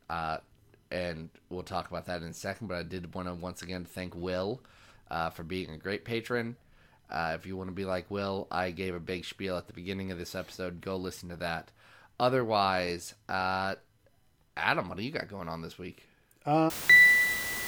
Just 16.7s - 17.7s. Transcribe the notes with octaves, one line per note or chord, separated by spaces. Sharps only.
B6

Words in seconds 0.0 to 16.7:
Uh, and we'll talk about that in a second. But I did want to once again thank Will uh, for being a great patron. Uh, if you want to be like Will, I gave a big spiel at the beginning of this episode. Go listen to that. Otherwise, uh, Adam, what do you got going on this week?